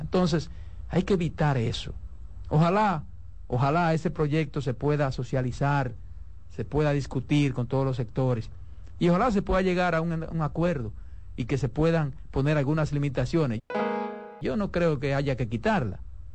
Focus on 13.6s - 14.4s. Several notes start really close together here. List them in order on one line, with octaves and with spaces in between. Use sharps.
B4 G#3 A#3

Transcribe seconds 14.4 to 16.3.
Yo no creo que haya que quitarla,